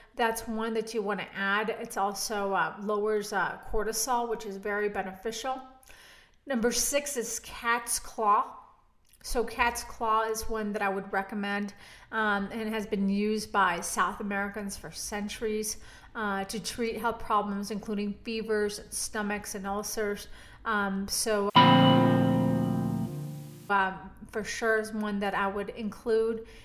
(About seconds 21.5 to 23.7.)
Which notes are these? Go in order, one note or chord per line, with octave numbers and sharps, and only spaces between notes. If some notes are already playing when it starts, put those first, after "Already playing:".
D2 A#2 F3 C4 B5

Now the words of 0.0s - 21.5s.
that's one that you want to add. It's also uh, lowers uh, cortisol which is very beneficial. Number six is cat's claw. So, cat's claw is one that I would recommend um, and has been used by South Americans for centuries uh, to treat health problems, including fevers, stomachs, and ulcers. Um, so,